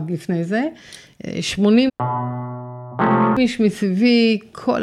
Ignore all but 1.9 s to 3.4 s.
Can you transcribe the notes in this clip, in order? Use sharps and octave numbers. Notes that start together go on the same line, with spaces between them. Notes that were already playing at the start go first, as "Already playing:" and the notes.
B2
C3 F3 G#3 A3 C#4